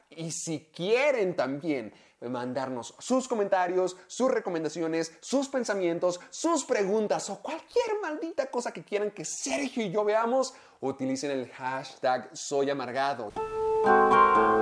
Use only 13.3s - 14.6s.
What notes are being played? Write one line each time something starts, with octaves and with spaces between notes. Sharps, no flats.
A4
G#3 C4 F#4
C4 A#4 C6 C#6
A2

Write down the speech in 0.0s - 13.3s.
Y si quieren también mandarnos sus comentarios, sus recomendaciones, sus pensamientos, sus preguntas o cualquier maldita cosa que quieran que Sergio y yo veamos, utilicen el hashtag soy amargado.